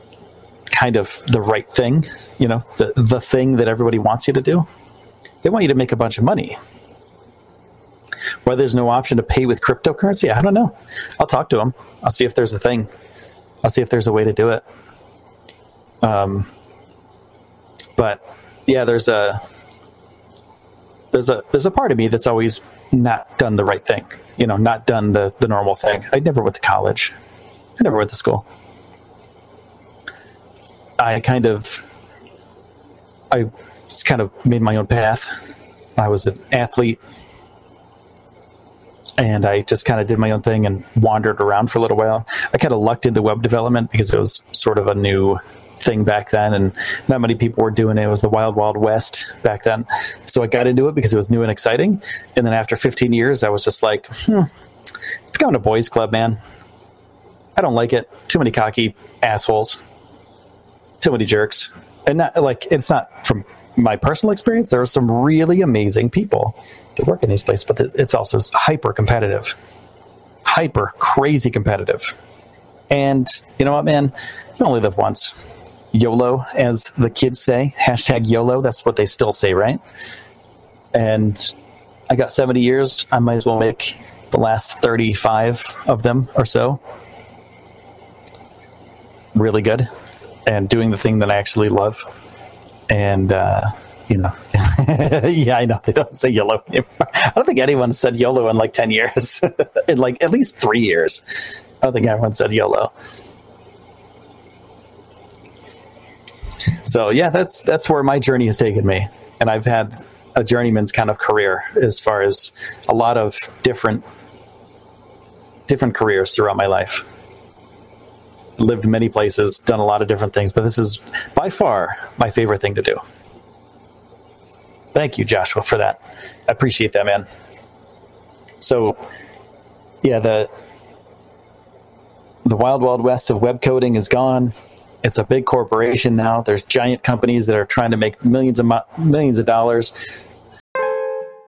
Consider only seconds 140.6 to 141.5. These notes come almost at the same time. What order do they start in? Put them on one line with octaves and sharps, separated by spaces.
C5 A4 G#5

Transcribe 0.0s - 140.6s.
kind of the right thing, you know, the, the thing that everybody wants you to do. They want you to make a bunch of money. Whether there's no option to pay with cryptocurrency, I don't know. I'll talk to them. I'll see if there's a thing. I'll see if there's a way to do it. Um, but yeah, there's a there's a there's a part of me that's always not done the right thing. You know, not done the the normal thing. I never went to college. I never went to school. I kind of I kind of made my own path. I was an athlete and I just kind of did my own thing and wandered around for a little while. I kind of lucked into web development because it was sort of a new thing back then, and not many people were doing it. It was the wild, wild west back then. So I got into it because it was new and exciting. And then after 15 years, I was just like, hmm, it's becoming a boys' club, man. I don't like it. Too many cocky assholes. Too many jerks. And not like it's not from my personal experience. There are some really amazing people that work in these places, but it's also hyper competitive, hyper crazy competitive. And you know what, man? You only live once. YOLO, as the kids say, hashtag YOLO. That's what they still say, right? And I got 70 years. I might as well make the last 35 of them or so really good and doing the thing that I actually love. And, uh, you know, yeah, I know they don't say YOLO anymore. I don't think anyone said YOLO in like 10 years, in like at least three years. I don't think anyone said YOLO. So yeah, that's that's where my journey has taken me, and I've had a journeyman's kind of career as far as a lot of different different careers throughout my life. Lived many places, done a lot of different things, but this is by far my favorite thing to do. Thank you, Joshua, for that. I appreciate that, man. So, yeah, the the wild, wild west of web coding is gone it's a big corporation now. There's giant companies that are trying to make millions of mo- millions of dollars,